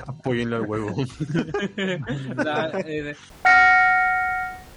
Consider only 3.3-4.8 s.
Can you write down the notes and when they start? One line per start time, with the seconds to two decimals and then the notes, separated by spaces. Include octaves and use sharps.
3.45 F#5 F6 A#6 C#7